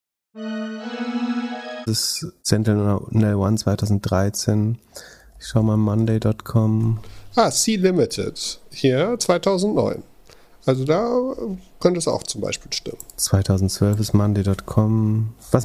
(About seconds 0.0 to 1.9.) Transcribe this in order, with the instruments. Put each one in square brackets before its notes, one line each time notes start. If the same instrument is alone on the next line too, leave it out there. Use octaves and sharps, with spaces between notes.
[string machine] A3 D#5 F#6
A#3 B3 F#5 G#5 E6
D#5 G#6